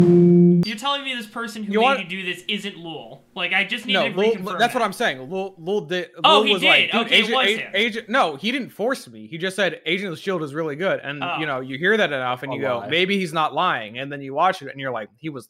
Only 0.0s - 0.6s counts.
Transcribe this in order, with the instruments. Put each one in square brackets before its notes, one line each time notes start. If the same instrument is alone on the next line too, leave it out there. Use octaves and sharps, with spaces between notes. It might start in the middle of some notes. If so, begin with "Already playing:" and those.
Already playing: [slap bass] F3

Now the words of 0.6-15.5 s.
You're telling me this person who You made want- you do this isn't Lul. Like I just need no, to Lil, reconfirm that's what. I'm saying. Lul, Lil did. Oh, he was did. like, Dude, Okay, it Agent, was A- him. Agent. No, he didn't force me. He just said Agent of the Shield is really good, and Oh. you know, you hear that enough, and A you go, lie. maybe he's not lying, and then you watch it, and you're like, he was.